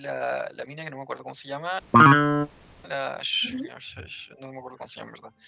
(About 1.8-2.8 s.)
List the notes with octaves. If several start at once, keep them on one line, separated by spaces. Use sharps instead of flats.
A#2
D#3
C#3
D3